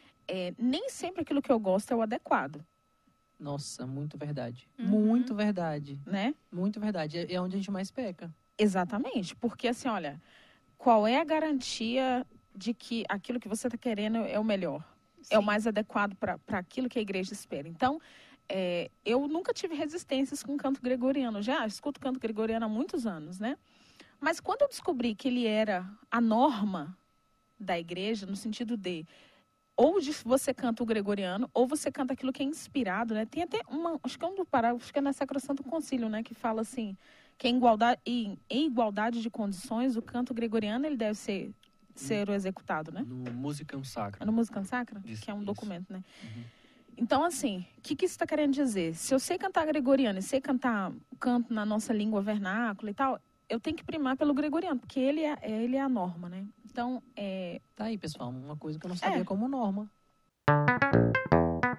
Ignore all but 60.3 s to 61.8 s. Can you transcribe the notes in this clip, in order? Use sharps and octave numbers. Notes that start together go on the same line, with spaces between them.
D3
B3
C#4
A#1
C5
E2
B3